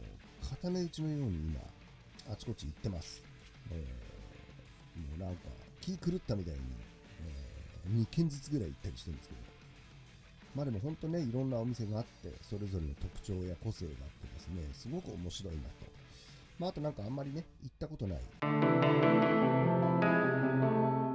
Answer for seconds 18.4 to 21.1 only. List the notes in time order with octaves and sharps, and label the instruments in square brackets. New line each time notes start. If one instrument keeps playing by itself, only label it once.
[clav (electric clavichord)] D3 [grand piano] A3
[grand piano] C3 [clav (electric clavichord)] E3
[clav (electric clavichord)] D3 [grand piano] E4
[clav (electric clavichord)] E3 [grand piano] A3
[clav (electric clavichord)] E3 [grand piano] A3
[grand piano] C3
F3
E4
[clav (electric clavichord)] G#3 [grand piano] E4
[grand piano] C3
C3
A3
A3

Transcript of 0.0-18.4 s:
固め打ちのように今、あちこち行ってます。えー、もうなんか、気狂ったみたいに、えー、2軒ずつぐらい行ったりしてるんですけど、まあでも本当ね、いろんなお店があって、それぞれの特徴や個性があってですね、すごく面白いなと。まああとなんかあんまりね、行ったことない、